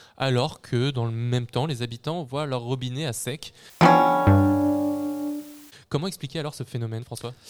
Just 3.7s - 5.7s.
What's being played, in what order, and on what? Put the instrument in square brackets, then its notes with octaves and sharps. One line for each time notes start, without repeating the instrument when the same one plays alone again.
[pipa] D3 G3 C#4 [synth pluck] E3 F3 B3
[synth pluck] G2 [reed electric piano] D4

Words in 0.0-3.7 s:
alors que dans le même temps, les habitants voient leur robinet à sec.